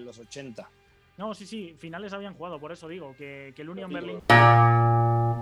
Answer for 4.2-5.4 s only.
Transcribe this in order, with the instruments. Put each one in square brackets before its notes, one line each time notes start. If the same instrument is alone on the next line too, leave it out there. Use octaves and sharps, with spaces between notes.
[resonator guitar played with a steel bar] A#2